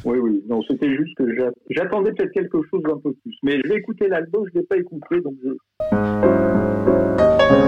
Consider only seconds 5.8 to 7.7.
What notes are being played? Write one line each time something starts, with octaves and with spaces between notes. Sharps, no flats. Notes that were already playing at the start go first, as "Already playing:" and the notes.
Already playing: D#5
G#2
F#3 C#4 E4 C5
G#2
F#3 C#4 E4 C5
D#2 D#5
C#5
C#3 G#3 C4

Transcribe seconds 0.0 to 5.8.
Oui, oui. Non, c'était juste que j'a- j'attendais peut-être quelque chose d'un peu plus. Mais je vais écouter l'album, je l'ai pas écouté, donc je,